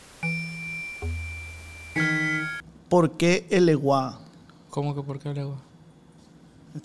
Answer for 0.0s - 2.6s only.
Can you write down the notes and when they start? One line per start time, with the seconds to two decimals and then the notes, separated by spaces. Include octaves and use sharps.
0.23 E3 D7
1.02 E2
1.96 D#3 E3 F6 G#6 B6 C#7